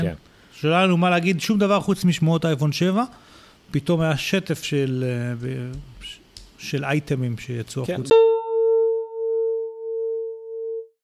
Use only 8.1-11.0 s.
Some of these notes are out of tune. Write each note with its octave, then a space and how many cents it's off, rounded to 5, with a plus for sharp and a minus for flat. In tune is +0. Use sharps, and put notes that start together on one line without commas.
A4 +45